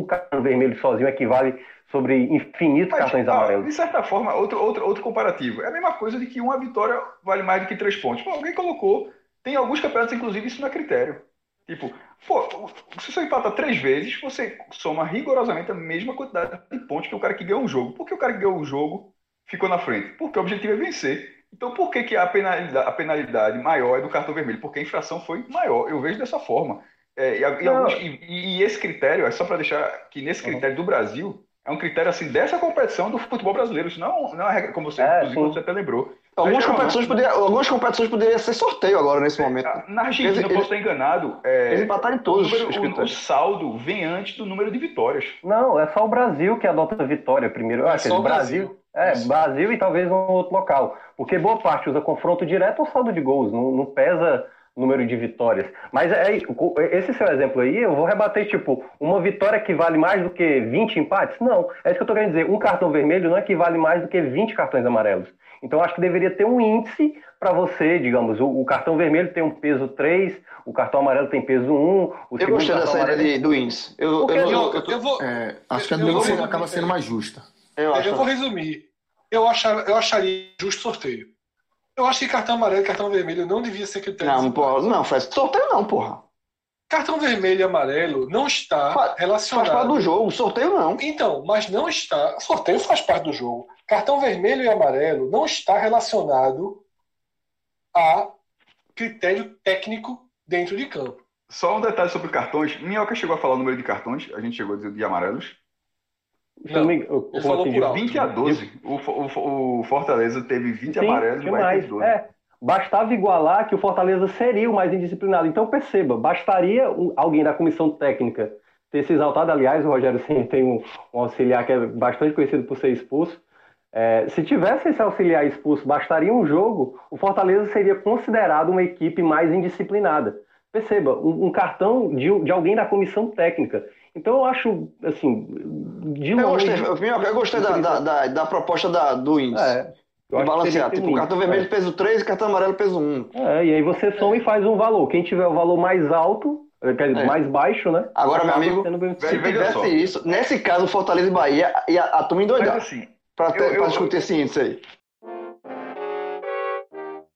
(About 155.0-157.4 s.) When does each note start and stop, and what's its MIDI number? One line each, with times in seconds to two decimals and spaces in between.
155.23 155.49 57
155.23 155.49 58
155.23 155.49 60
155.23 155.49 65
155.65 155.96 47
155.65 155.96 50
155.65 155.96 53
155.65 155.96 56
155.65 155.96 60
155.96 156.36 54
155.96 156.36 62
155.96 156.36 66
155.96 156.36 68
156.43 156.76 67
156.43 156.76 69
156.43 156.76 71
156.43 156.76 73
156.92 157.17 39
156.92 157.17 63
156.92 157.17 67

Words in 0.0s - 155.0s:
cartão vermelho sozinho equivale sobre infinitos Mas, cartões amarelos. de certa forma, outro, outro, outro comparativo. É a mesma coisa de que uma vitória vale mais do que três pontos. Pô, alguém colocou. Tem alguns campeonatos, inclusive, isso não é critério. Tipo, pô, se você empata três vezes, você soma rigorosamente a mesma quantidade de pontos que o cara que ganhou o jogo. Por que o cara que ganhou o jogo ficou na frente? Porque o objetivo é vencer. Então, por que, que a, penalidade, a penalidade maior é do cartão vermelho? Porque a infração foi maior. Eu vejo dessa forma. É, e, e alguns- e- e esse critério, é só para deixar que nesse critério do Brasil, é um critério assim dessa competição do futebol brasileiro. Isso não, não é como você, É, você até lembrou. Algumas Mas, competições, poderia, algumas competições poderiam ser sorteio agora, nesse momento. Na Argentina, Eles- eu posso estar enganado. é, Eles empataram em o, todos número- os o- o critérios. saldo vem antes do número de vitórias. Não, é só o Brasil que adota a vitória primeiro. É Ah, só dizer, o Brasil. É, Isso. Brasil e talvez um outro local. Porque boa parte usa confronto direto ou saldo de gols, não, não pesa número de vitórias. Mas é, esse seu exemplo aí, eu vou rebater, tipo, uma vitória que vale mais do que 20 empates? Não, é isso que eu tô querendo dizer. Um cartão vermelho não equivale mais do que 20 cartões amarelos. Então acho que deveria ter um índice para você, digamos, o, o cartão vermelho tem um peso 3, o cartão amarelo tem peso 1. O Eu gostei dessa ideia amarelo- do índice. Eu, eu, Eu, eu, eu, eu vou, É, acho que a Índice acaba sendo mais justa. eu eu acho. vou resumir. Eu, achar, eu acharia justo sorteio. Eu acho que cartão amarelo e cartão vermelho não devia ser critério. Não, porra, não, Fred, sorteio não, porra. Cartão vermelho e amarelo não está Faz- Faz relacionado. parte do jogo, sorteio não. Então, mas não está. Sorteio faz parte do jogo. Cartão vermelho e amarelo não está relacionado a critério técnico dentro de campo. Só um detalhe sobre cartões. Minhoca chegou a falar o número de cartões, a gente chegou a dizer de amarelos. Eu não eu- como falou por alto. 20 a 12. O, o, o Fortaleza teve 20 Sim, amarelos e o Bahia demais. teve 12. É, bastava igualar que o Fortaleza seria o mais indisciplinado. Então perceba, bastaria alguém da comissão técnica ter se exaltado. Aliás, o Rogério Ceni tem um, um auxiliar que é bastante conhecido por ser expulso. É, se tivesse esse auxiliar expulso, bastaria um jogo, o Fortaleza seria considerado uma equipe mais indisciplinada. Perceba, um, um cartão de, de alguém da comissão técnica. Então eu acho, assim, de Eu longe... gostei, eu, eu gostei da, da, da, da proposta da, do índice. É, eu balancear. que ter Tipo, cartão vermelho peso 3 e cartão amarelo peso 1. É, e aí você soma e faz um valor. Quem tiver o valor mais alto, quer dizer, É. mais baixo, né? Agora, meu amigo, Se tivesse só. isso, nesse caso, Fortaleza e Bahia, ia a turma Mas endoidar assim, pra, ter- eu- eu- pra discutir esse índice aí.